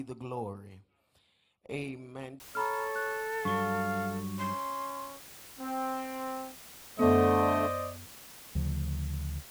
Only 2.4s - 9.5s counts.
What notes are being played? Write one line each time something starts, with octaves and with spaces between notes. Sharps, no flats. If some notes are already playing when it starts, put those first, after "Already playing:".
A4 C#5 A#5 B5 F6
F#6
G2 F#3 F5 C#6
C#4 C6
C4
F#2 D3 A3 B3 C5 D5 D#5
D2 C#3 F3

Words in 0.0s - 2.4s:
the glory. Amen.